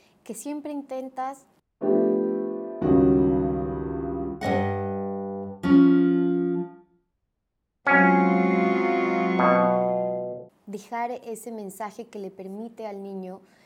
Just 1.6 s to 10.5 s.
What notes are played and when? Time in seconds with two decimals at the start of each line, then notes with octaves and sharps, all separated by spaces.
1.81 F3 A3 B3 D4 G4
2.81 C#2 G2 D#3 C#4 F#4
4.41 G2 F#3 D#5 F#5
5.63 F3 C#4
7.87 F#3 G#3 C4 C#4 F4 F#4 C#6
9.39 B2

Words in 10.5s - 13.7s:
dejar ese mensaje que le permite al niño